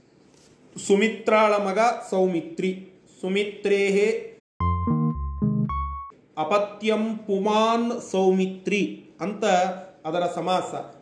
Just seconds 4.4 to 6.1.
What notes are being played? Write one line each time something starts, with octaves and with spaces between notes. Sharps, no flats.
F2 C6
D#3 A#3
C#2
C3 D#3 G#3
C#2 C#6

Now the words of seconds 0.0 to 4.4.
ಸುಮಿತ್ರಾಳ ಮಗ ಸೌಮಿತ್ರಿ. ಸುಮಿತ್ರೇಹೇ